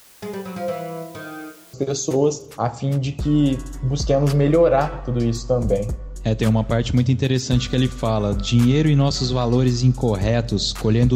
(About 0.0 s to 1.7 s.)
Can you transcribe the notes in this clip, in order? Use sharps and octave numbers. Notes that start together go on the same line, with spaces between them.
G#3
G3
F#3
F3
E3
D#3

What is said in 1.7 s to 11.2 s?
pessoas, a fim de que busquemos melhorar tudo isso também. É, tem uma parte muito interessante que ele fala: dinheiro e nossos valores incorretos, colhendo